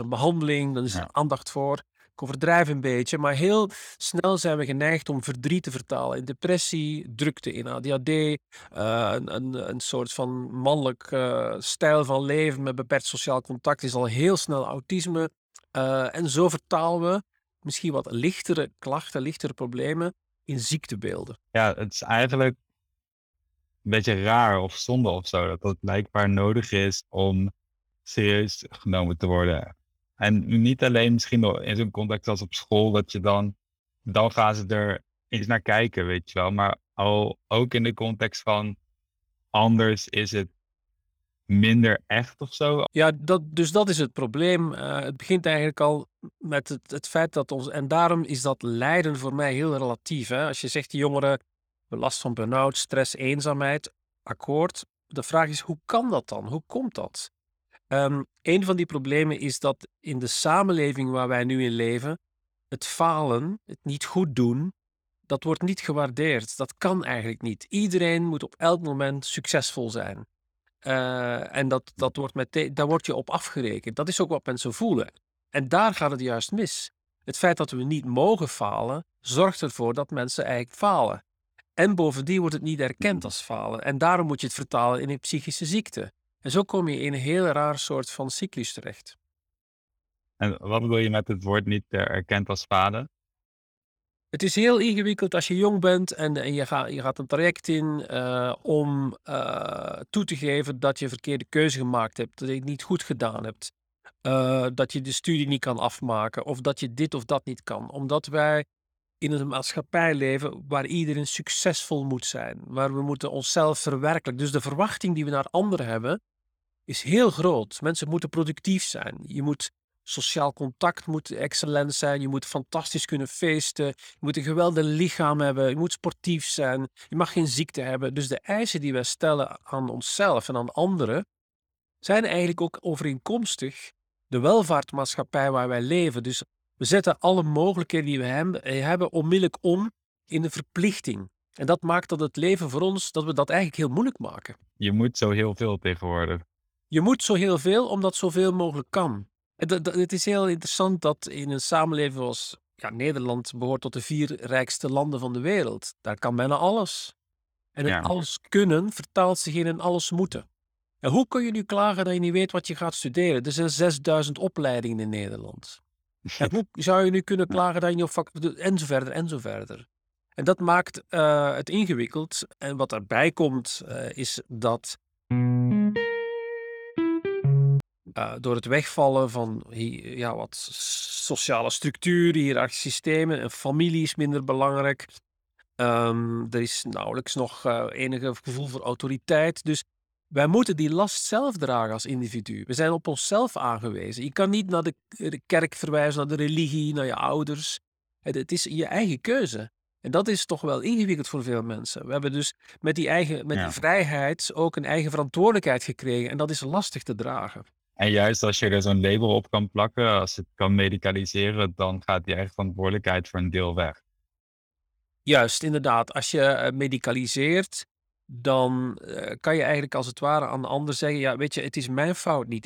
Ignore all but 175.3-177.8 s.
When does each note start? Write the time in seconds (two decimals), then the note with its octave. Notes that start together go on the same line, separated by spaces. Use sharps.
175.31 B2
175.71 G#3
175.96 A#4
176.98 E4
177.25 G4
177.44 C#3